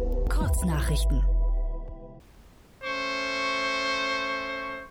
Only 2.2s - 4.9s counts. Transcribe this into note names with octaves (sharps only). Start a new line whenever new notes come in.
A3 C#4 C5 C#6